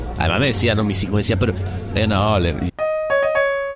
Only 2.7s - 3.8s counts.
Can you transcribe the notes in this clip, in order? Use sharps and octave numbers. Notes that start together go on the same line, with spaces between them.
D#5
C#5
D#5
C#5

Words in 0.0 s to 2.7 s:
además me decían, no, mis hijos me decían, pero eh, no, le-